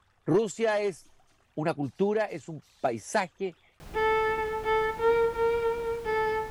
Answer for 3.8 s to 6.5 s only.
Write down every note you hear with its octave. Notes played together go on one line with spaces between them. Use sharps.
A4
A4
A#4
A#4
A4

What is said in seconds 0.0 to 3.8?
Rusia es una cultura, es un paisaje,